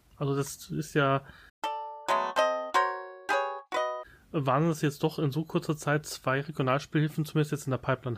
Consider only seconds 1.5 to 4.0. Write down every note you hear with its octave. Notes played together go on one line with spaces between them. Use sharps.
A4 D5
F#3 G#3 A3 B3
C4 A4 D#5
F#4 A#4 C5 C#5
G4 G#4 B4 C#5
F#4 B4 D#5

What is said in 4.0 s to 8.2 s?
waren es jetzt doch in so kurzer Zeit zwei Regionalspielhilfen, zumindest jetzt in der Pipeline